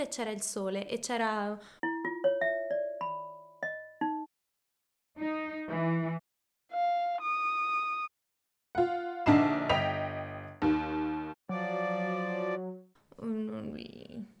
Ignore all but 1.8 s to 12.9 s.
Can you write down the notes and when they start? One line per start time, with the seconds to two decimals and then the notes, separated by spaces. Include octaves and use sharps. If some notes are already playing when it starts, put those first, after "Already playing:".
1.83 E4
2.05 F4
2.24 C#5
2.41 E5
2.71 D5
3.01 B5
3.63 D#5
4.01 D#4
5.19 D#4
5.69 E3
6.72 F5
7.21 D#6
8.75 F4 F#5
9.26 A#1 D3 D4 D#4 C7 E7
9.69 G1 D#5 G5 B6 F7
10.62 D#2 D#3
11.49 F3 F#3 D5